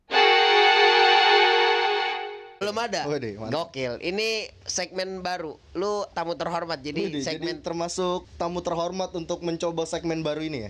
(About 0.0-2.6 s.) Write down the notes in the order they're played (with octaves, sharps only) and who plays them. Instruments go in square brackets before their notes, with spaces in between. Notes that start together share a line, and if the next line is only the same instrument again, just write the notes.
[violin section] F#4 G#4 A#4 F#5 G5 A5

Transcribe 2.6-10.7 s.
Belum ada. Widih, mantap. Gokil. Ini segmen baru. Lu tamu terhormat. Jadi Widih, segmen jadi termasuk tamu terhormat untuk mencoba segmen baru ini ya.